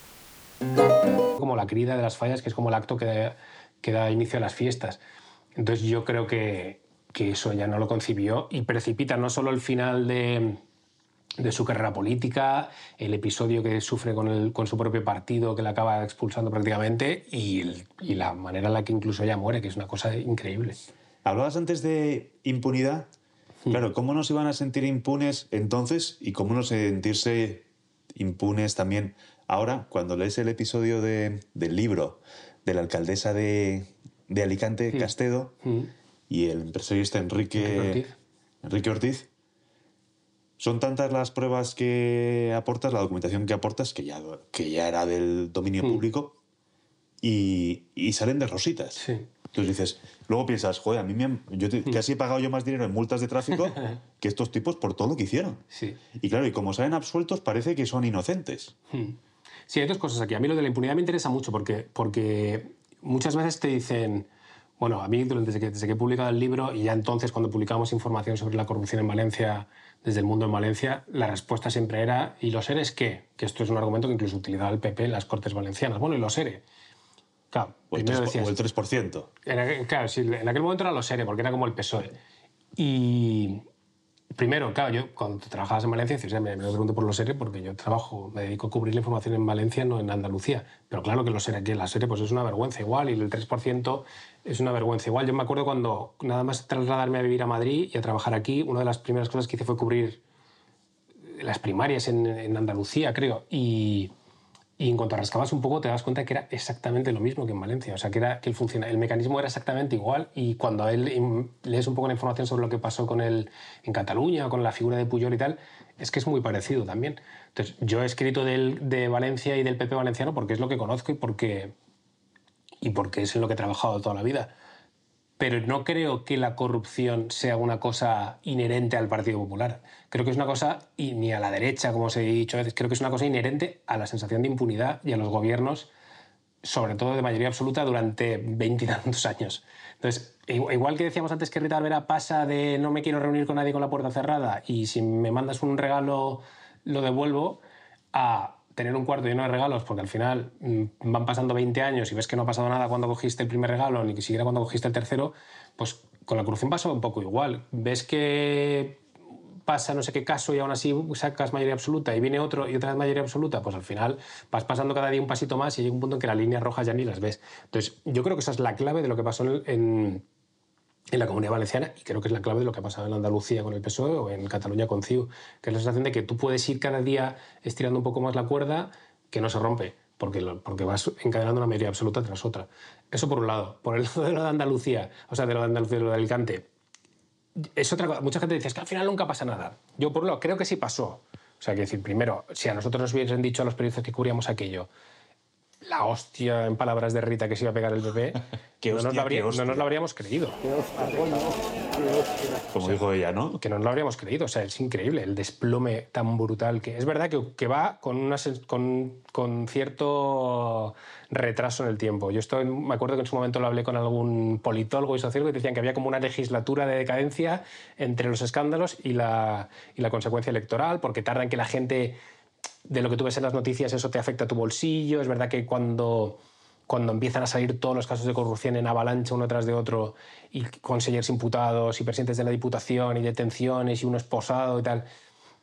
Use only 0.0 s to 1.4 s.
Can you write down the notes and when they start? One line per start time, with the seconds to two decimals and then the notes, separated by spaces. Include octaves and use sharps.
0.61 C3
0.76 G2 C3 G#4 B4 F5 A#5
0.89 D#5
1.03 G2 C4
1.18 B4